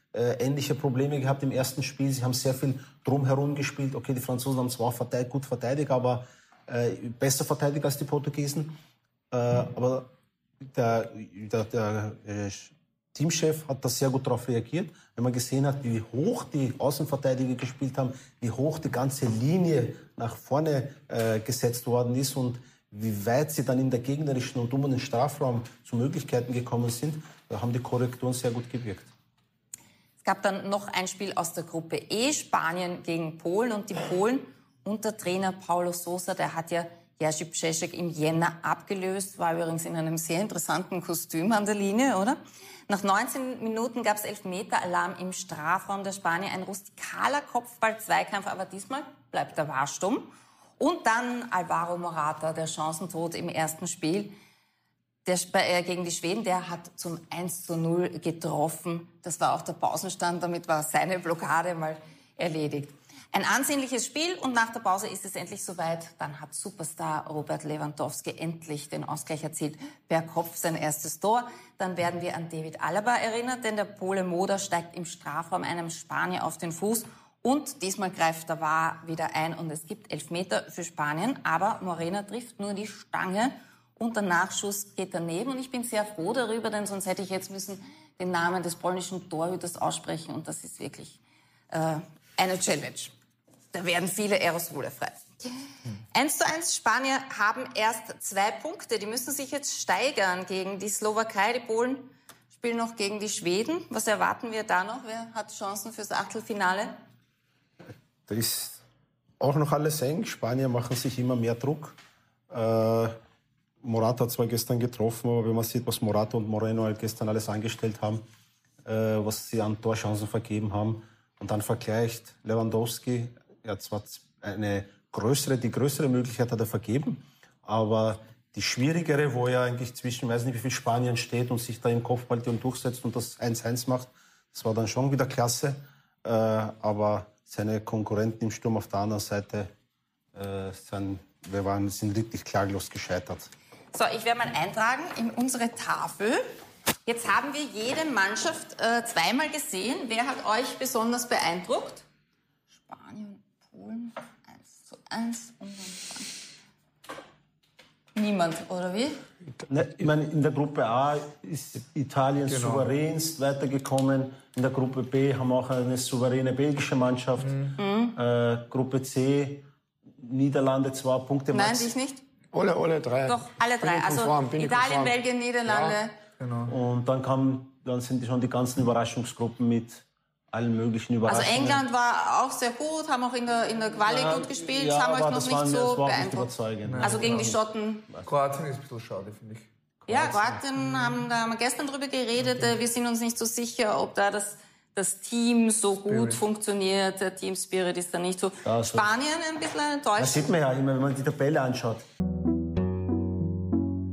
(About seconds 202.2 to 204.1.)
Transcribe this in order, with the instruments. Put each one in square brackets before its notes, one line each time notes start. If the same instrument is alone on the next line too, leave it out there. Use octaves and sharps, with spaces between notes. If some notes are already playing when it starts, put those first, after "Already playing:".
Already playing: [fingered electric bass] E2 [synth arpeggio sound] F#3
[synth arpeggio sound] B3 E4
[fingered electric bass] F#2 [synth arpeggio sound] F#3
[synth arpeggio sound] B3 E4
E3
A#3 C#4 E4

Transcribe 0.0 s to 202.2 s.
äh, ähnliche Probleme gehabt im ersten Spiel. Sie haben sehr viel drumherum gespielt. Okay, die Franzosen haben zwar verteidigt, gut verteidigt, aber äh, besser verteidigt als die Portugiesen. Äh, aber der, der, der äh, Teamchef hat da sehr gut darauf reagiert, wenn man gesehen hat, wie hoch die Außenverteidiger gespielt haben, wie hoch die ganze Linie nach vorne äh, gesetzt worden ist und wie weit sie dann in der gegnerischen und um den Strafraum zu Möglichkeiten gekommen sind, da haben die Korrekturen sehr gut gewirkt. Es gab dann noch ein Spiel aus der Gruppe E, Spanien gegen Polen und die Polen unter Trainer Paulo Sosa, der hat ja Jerzy Pszeszek im Jänner abgelöst, war übrigens in einem sehr interessanten Kostüm an der Linie, oder? Nach 19 Minuten gab es Elfmeter-Alarm im Strafraum der Spanier, ein rustikaler Kopfball-Zweikampf, aber diesmal bleibt der War stumm. Und dann Alvaro Morata, der Chancentod im ersten Spiel der, äh, gegen die Schweden, der hat zum 1 zu 0 getroffen. Das war auch der Pausenstand, damit war seine Blockade mal erledigt. Ein ansehnliches Spiel und nach der Pause ist es endlich soweit. Dann hat Superstar Robert Lewandowski endlich den Ausgleich erzielt. Per Kopf sein erstes Tor. Dann werden wir an David Alaba erinnert, denn der Pole Moda steigt im Strafraum einem Spanier auf den Fuß. Und diesmal greift der War wieder ein und es gibt Elfmeter für Spanien. Aber Morena trifft nur die Stange und der Nachschuss geht daneben. Und ich bin sehr froh darüber, denn sonst hätte ich jetzt müssen den Namen des polnischen Torhüters aussprechen und das ist wirklich äh, eine Challenge. Da werden viele Aerosole frei. Eins zu eins Spanier haben erst zwei Punkte. Die müssen sich jetzt steigern gegen die Slowakei. Die Polen spielen noch gegen die Schweden. Was erwarten wir da noch? Wer hat Chancen fürs Achtelfinale? Da ist auch noch alles eng. Spanier machen sich immer mehr Druck. Äh, Morata hat zwar gestern getroffen, aber wenn man sieht, was Morata und Moreno halt gestern alles angestellt haben, äh, was sie an Torchancen vergeben haben, und dann vergleicht Lewandowski, er zwar eine größere, die größere Möglichkeit hat er vergeben, aber die schwierigere, wo er eigentlich zwischen, weiß nicht wie viel Spanien steht und sich da im Kopfball durchsetzt und das 1-1 macht, das war dann schon wieder klasse. Äh, aber seine Konkurrenten im Sturm auf der anderen Seite äh, sind, wir waren, sind wirklich klaglos gescheitert. So, ich werde mal eintragen in unsere Tafel. Jetzt haben wir jede Mannschaft äh, zweimal gesehen. Wer hat euch besonders beeindruckt? Spanien, Polen, 1 zu 1 und dann Niemand, oder wie? Ne, ich meine, in der Gruppe A ist Italien genau. souveränst weitergekommen. In der Gruppe B haben wir auch eine souveräne belgische Mannschaft. Mhm. Äh, Gruppe C, Niederlande zwei Punkte. Nein, dich nicht. Alle, alle drei. Doch, alle drei. Also Italien, Belgien, Niederlande. Ja, genau. Und dann kam, dann sind schon die ganzen Überraschungsgruppen mit allen möglichen Überraschungen. Also England war auch sehr gut, haben auch in der, in der Quali ja, gut gespielt, ja, haben euch noch nicht so beeindruckt. Also gegen die Schotten. Kroatien ist ein bisschen schade, finde ich. Ja, Kroatien haben, da haben wir gestern drüber geredet. Okay. Wir sind uns nicht so sicher, ob da das, das Team so gut Spirit. funktioniert. Der Team Spirit ist da nicht so. Also, Spanien ein bisschen enttäuscht. Das sieht man ja immer, wenn man die Tabelle anschaut.